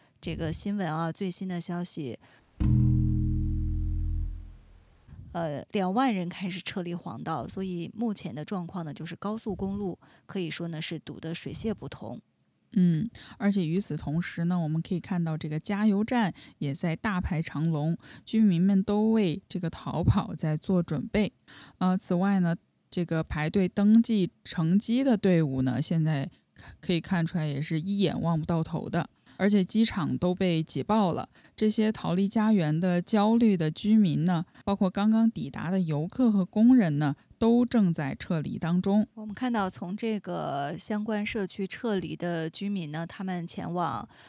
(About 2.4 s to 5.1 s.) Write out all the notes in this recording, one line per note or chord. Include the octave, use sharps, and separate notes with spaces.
E1 D#4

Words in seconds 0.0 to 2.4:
这个新闻啊，最新的消息，